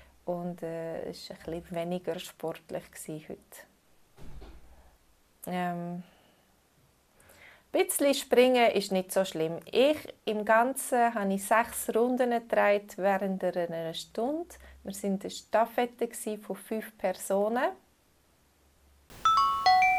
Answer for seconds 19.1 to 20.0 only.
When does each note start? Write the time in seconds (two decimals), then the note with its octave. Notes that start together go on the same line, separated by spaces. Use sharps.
19.25 E6
19.37 C#6
19.66 F#5
19.82 D7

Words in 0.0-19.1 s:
und äh, es war ein weniger sportlich heute. Ähm, ein bisschen springen ist nicht so schlimm. Ich im Ganzen habe ich sechs Runden gedreht während einer Stunde. Wir waren eine Staffette von fünf Personen.